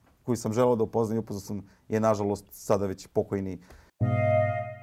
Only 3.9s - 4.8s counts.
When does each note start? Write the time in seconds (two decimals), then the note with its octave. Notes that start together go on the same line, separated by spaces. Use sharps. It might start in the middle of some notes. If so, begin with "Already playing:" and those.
4.01 G#2 B2 D#5 F5